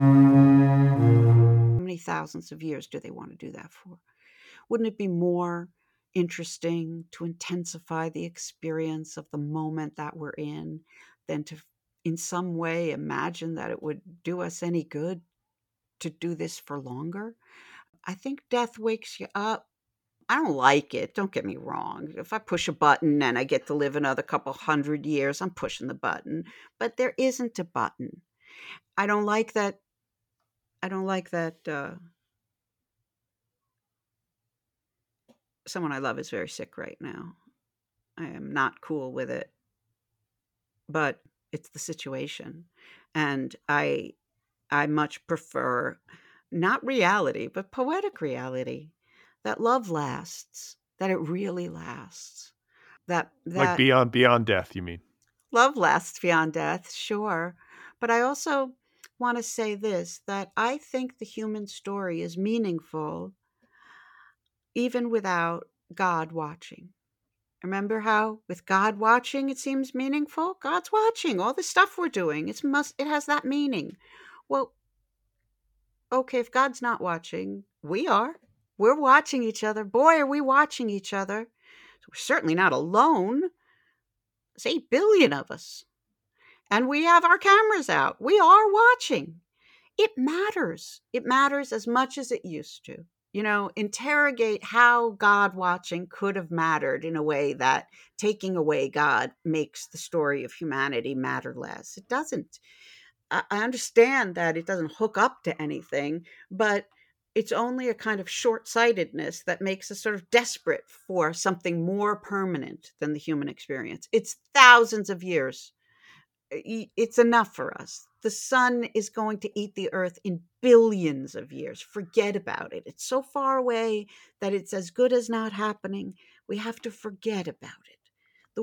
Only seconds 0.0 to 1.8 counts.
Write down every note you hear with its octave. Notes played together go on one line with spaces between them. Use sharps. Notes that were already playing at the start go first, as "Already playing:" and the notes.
Already playing: C#3
C#3
A#2